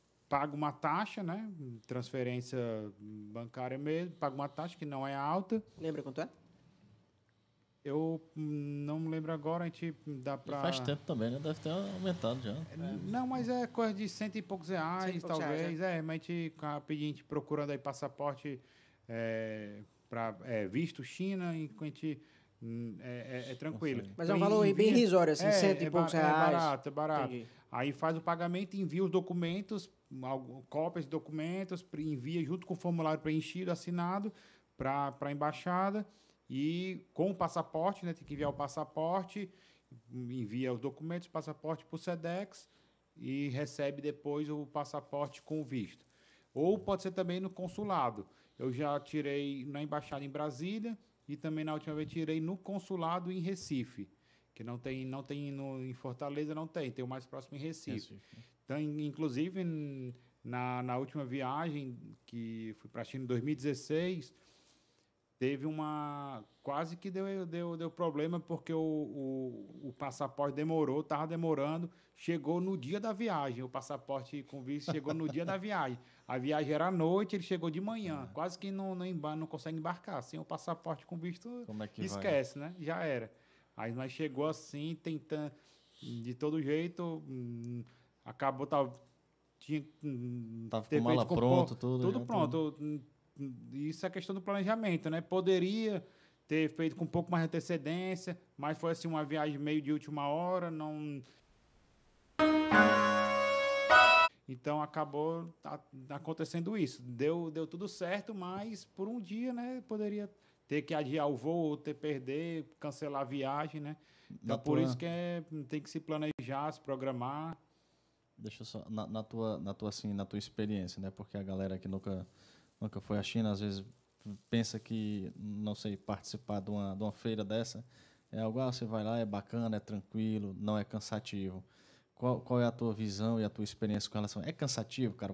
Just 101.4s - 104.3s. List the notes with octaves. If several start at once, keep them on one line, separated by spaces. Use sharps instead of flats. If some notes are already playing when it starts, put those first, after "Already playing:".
D#4
G#2 G#3 C#5 F#6
D#5 E5 F#5 B5 D#6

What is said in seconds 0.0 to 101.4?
paga uma taxa, né? Transferência bancária mesmo, paga uma taxa que não é alta. Lembra quanto é? Eu não me lembro agora, a gente dá para. Faz tempo também, né? Deve ter aumentado já. É. Não, mas é coisa de cento e poucos reais, e poucos talvez. Reais, é. é, mas a gente, a gente procurando aí passaporte é, para é, visto China, e a gente. É, é, é tranquilo. Mas é um valor envia, bem irrisório, assim, é, cento e poucos reais. É barato, é barato. Entendi. Aí faz o pagamento, envia os documentos, cópias de documentos, envia junto com o formulário preenchido, assinado, para a embaixada e com o passaporte, né, tem que enviar o passaporte, envia os documentos, passaporte para o SEDEX e recebe depois o passaporte com visto. Ou pode ser também no consulado. Eu já tirei na embaixada em Brasília e também na última vez tirei no consulado em Recife, que não tem, não tem no, em Fortaleza não tem, tem o mais próximo em Recife. Recife. Então, inclusive na, na última viagem que fui para a China em 2016, teve uma. Quase que deu, deu, deu problema, porque o, o, o passaporte demorou, estava demorando, chegou no dia da viagem. O passaporte com visto chegou no dia da viagem. A viagem era à noite, ele chegou de manhã. Quase que não, não, embar não consegue embarcar. Sem o passaporte com visto, é que esquece, né? Já era. Aí nós chegou assim, tentando, de todo jeito, hum, acabou, tava, tinha, hum, Tava com mala pronto, tudo, Tudo já pronto. Hum, Isso é questão do planejamento, né? Poderia ter feito com um pouco mais de antecedência, mas foi assim uma viagem meio de última hora, não...